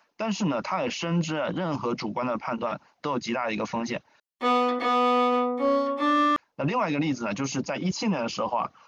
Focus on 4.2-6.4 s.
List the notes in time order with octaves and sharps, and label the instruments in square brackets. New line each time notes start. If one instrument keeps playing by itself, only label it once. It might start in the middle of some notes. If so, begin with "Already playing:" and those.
[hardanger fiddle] B3
B3
C#4
D4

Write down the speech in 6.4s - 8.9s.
那另外一个例子呢，就是在一七年的时候啊，